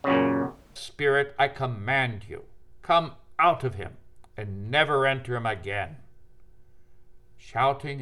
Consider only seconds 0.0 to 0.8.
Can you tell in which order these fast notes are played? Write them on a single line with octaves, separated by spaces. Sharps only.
C#3 F#2 A#2